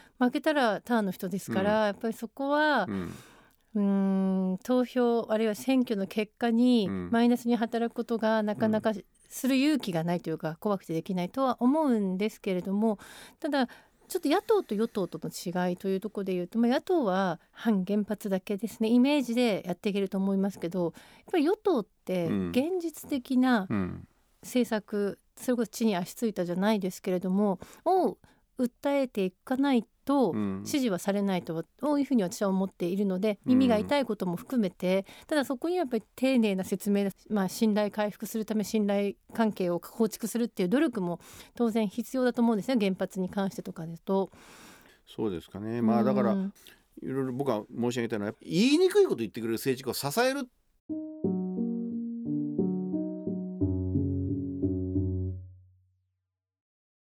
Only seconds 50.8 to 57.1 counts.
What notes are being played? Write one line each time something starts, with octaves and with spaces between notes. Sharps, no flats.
D#4
F#3
A#3
A#3
D3
F#3
D#4
F#3
F#2
C#3
F#2
F#2
F#2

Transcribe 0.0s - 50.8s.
負けたらターンの人ですから、やっぱりそこはうん。投票あるいは選挙の結果にうん。マイナスに働くことがなかなかする勇気がないというか怖くてできないとは思うんですけれどもただちょっと野党と与党との違いというところでいうと、まあ、野党は反原発だけですねイメージでやっていけると思いますけどやっぱり与党ってうん。現実的なうん。政策それこそ地に足ついたじゃないですけれどもを訴えていかないとうん。支持はされないとこういうふうに私は思っているので耳が痛いことも含めて、ただそこにはやっぱり丁寧な説明、まあ、信頼回復するため信頼関係を構築するっていう努力も当然必要だと思うんですね原発に関してとかですと。そうですかね。まあだからうんいろいろ僕は申し上げたいのは言いにくいこと言ってくれる政治家を支える